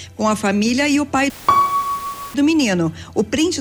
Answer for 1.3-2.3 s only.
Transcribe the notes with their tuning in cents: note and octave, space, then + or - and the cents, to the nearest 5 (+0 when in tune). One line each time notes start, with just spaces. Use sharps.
C#6 +20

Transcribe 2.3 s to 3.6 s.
do menino. O print